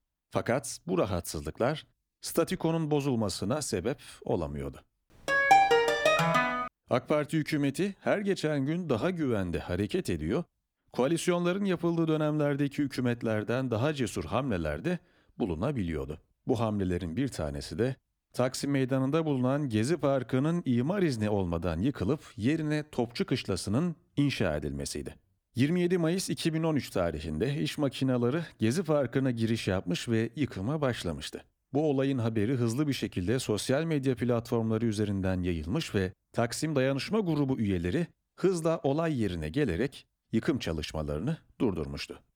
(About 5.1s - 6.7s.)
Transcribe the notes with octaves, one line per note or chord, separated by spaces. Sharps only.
C#5
G5
A#4
D5
D#5
E3
B3